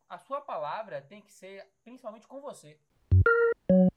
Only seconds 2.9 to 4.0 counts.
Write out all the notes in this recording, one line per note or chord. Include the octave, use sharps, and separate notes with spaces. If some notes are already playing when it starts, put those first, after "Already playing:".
F#2
A#4
F#3